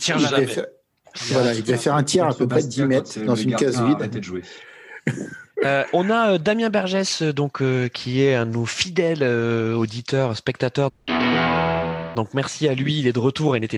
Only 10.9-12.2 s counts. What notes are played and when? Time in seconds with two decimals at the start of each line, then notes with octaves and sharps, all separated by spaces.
11.09 E2
11.20 B2
11.32 E2